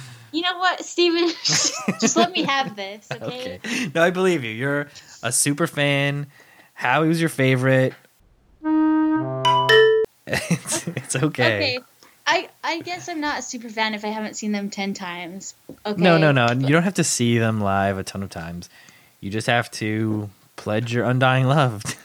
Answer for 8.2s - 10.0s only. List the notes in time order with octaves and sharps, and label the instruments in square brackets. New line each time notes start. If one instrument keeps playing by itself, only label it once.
[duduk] D#4
C3
[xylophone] B5
A4 A6 A#6